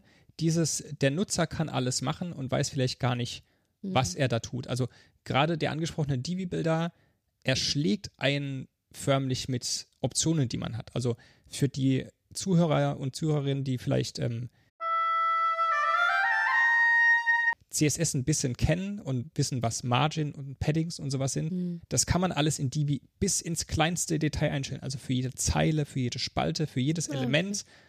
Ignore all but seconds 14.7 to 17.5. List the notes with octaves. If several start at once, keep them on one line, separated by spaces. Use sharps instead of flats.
E5
D5
E5
F5
G5
A#5
A5
C6
A#5